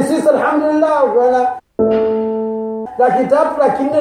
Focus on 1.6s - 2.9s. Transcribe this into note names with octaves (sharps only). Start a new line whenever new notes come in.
A3